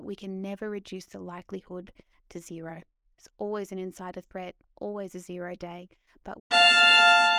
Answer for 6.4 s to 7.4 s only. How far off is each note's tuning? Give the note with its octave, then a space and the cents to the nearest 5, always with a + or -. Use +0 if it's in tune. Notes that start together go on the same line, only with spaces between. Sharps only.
F5 +0 A5 +0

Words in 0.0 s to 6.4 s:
we can never reduce the likelihood to zero. It's always an insider threat, always a zero day, but